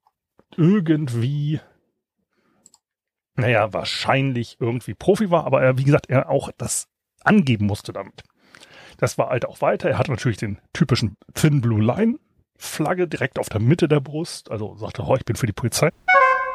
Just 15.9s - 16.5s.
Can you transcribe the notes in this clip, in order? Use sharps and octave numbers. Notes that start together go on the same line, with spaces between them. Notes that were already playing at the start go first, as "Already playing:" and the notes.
F#5
C#5
C5